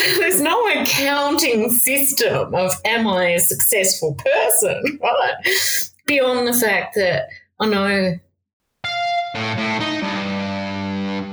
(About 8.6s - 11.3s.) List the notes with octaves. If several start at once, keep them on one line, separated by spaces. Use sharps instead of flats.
F5
A2
A2
D#4
G2